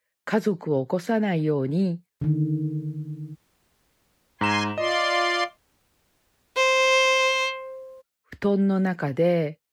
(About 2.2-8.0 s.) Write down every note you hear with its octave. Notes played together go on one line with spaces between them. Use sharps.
D3 D#3
G#2 G#5 A#5 C6 E7
F4 D5 D#5 C6
C5